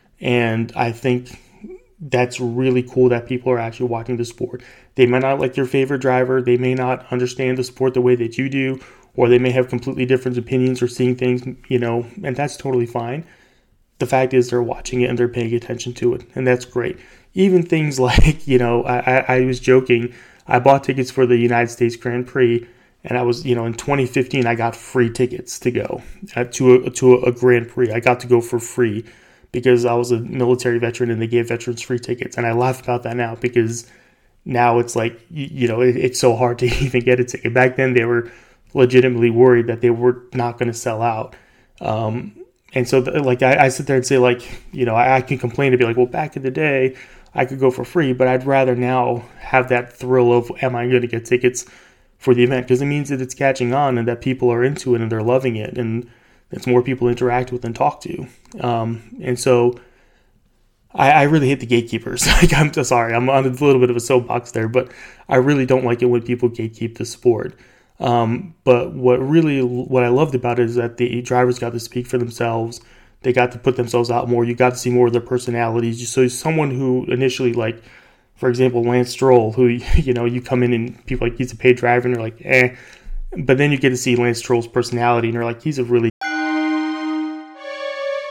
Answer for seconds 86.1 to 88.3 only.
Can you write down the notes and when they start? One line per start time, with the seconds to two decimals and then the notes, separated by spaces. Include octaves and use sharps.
86.21 D#4 G5 C6 F#6 C7
87.52 C#5 D5 C#6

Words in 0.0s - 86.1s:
And I think that's really cool that people are actually watching the sport. They may not like your favorite driver, they may not understand the sport the way that you do, or they may have completely different opinions or seeing things, you know, and that's totally fine. The fact is, they're watching it and they're paying attention to it, and that's great. Even things like, you know, I, I, I was joking, I bought tickets for the United States Grand Prix, and I was, you know, in 2015, I got free tickets to go uh, to a, to a Grand Prix. I got to go for free because I was a military veteran and they gave veterans free tickets. And I laugh about that now because now it's like, you know, it's so hard to even get a ticket. Back then, they were legitimately worried that they were not going to sell out. Um, and so, like, I, I, sit there and say, like, you know, I, I can complain to be like, well, back in the day, I could go for free, but I'd rather now have that thrill of, am I going to get tickets for the event? Because it means that it's catching on and that people are into it and they're loving it. And, it's more people interact with and talk to. Um, and so I, I, really hate the gatekeepers. like I'm sorry, I'm on a little bit of a soapbox there, but I really don't like it when people gatekeep the sport. Um, but what really what I loved about it is that the drivers got to speak for themselves. They got to put themselves out more. You got to see more of their personalities. So someone who initially like, for example, Lance Stroll, who you know you come in and people like he's a paid driver and they're like, eh, but then you get to see Lance Stroll's personality, and you're like, he's a really